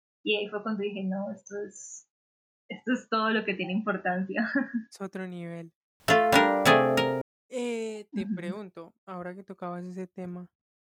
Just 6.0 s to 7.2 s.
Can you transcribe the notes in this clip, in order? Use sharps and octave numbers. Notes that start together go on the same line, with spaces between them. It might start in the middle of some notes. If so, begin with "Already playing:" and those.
A3 F4
G3 D4 A#4
C3 A3 G#4 D5
A#4